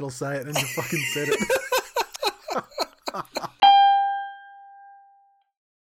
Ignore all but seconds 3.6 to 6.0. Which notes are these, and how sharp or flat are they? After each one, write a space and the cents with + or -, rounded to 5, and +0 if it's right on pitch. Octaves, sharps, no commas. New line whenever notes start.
G5 +25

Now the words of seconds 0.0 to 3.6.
will say it, and you fucking said it.